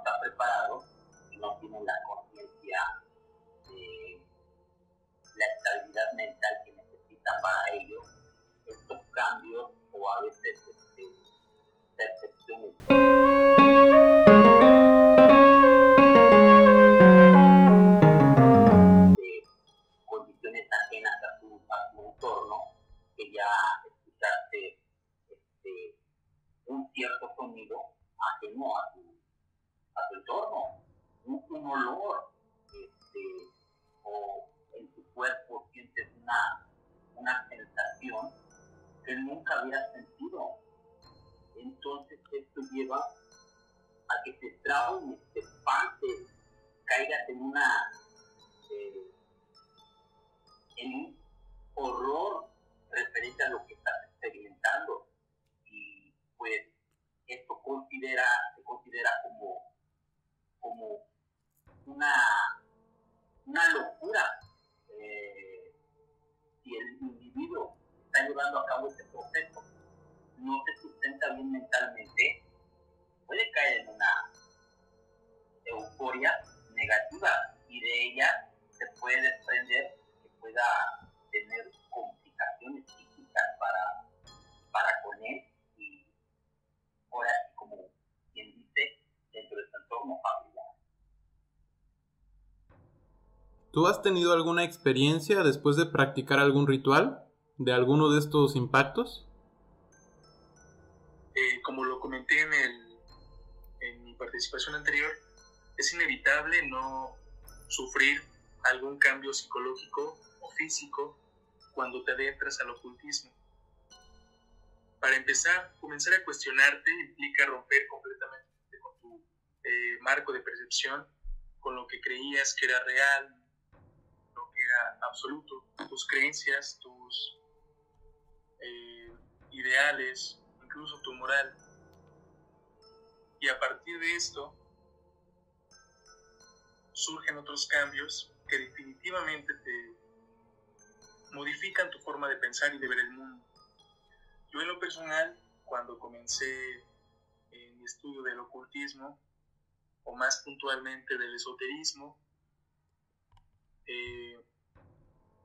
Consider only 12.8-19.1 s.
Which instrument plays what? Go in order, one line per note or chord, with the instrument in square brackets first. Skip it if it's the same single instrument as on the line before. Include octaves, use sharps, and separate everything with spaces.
[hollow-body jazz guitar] C#4 [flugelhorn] C5
[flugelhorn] C#5
[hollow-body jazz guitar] C#4
[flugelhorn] D#5
[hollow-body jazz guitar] G#3 [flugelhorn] C#5
[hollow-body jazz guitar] A#3
[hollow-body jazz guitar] C4 [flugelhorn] D#5
[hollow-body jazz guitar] C4
[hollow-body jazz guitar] C#4 [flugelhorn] C#5
[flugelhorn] C5
[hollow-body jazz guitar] C#4 [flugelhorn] C#5
[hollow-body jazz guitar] A#3
G#3
[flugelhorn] C5
[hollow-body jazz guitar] F#3
[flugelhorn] C#4
G#3
[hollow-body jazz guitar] D#3 [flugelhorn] G#3
[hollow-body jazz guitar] C#3
[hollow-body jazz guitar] C3 [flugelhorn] A#3
[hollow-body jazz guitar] G#2
G#2
[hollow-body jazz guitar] F#2 [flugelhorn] G#3